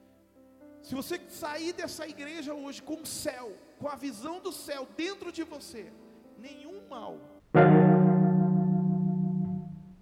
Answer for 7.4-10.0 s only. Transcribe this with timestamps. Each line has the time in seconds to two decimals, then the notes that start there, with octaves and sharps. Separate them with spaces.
7.55 D#3 F#3 F5 A5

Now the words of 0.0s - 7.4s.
Se você sair dessa igreja hoje com o céu, com a visão do céu dentro de você, nenhum mal